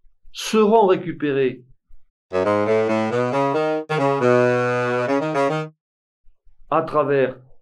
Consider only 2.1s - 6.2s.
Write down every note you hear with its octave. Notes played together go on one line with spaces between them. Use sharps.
F#2
G#2
A2
A2
B2
C#3
D#3
D#3
C#3
B2
C#3
D#3
C#3
D#3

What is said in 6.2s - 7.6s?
à travers